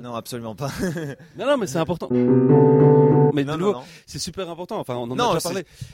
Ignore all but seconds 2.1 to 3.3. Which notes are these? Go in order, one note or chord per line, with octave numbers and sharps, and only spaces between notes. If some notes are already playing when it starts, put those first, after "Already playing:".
Already playing: B2
C3
D3
C#3
D3
D3